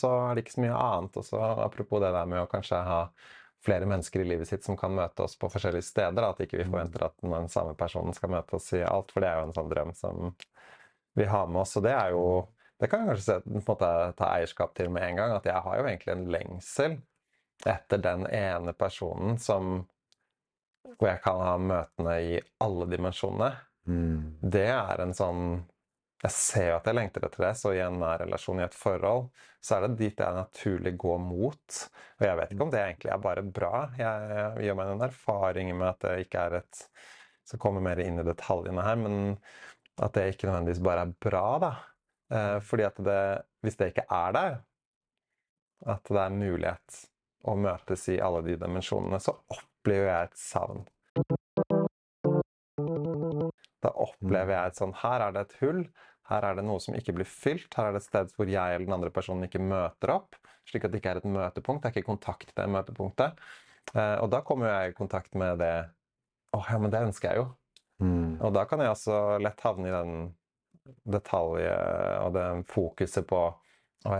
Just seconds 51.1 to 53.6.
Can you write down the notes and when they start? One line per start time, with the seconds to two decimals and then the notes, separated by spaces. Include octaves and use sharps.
51.16 C#3 E3
51.30 C#3 E3
51.57 E3 G3
51.70 E3 G3
52.24 D3 F3
52.78 D3
52.88 E3
52.96 D3
53.05 E3
53.14 D3
53.22 E3
53.32 D3
53.41 E3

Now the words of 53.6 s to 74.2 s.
Da opplever jeg et sånn Her er det et hull. Her er det noe som ikke blir fylt. Her er det et sted hvor jeg eller den andre personen ikke møter opp. Slik at det ikke er et møtepunkt. Det er ikke kontakt til det møtepunktet. Eh, og da kommer jeg i kontakt med det Å ja, men det ønsker jeg jo. Mm. Og da kan jeg også lett havne i den detaljen og det fokuset på å, ja,